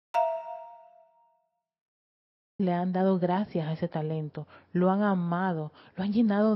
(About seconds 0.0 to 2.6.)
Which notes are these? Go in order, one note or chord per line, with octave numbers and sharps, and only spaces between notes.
E5 F5 A#5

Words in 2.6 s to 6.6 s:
le han dado gracias a ese talento? Lo han amado, lo han llenado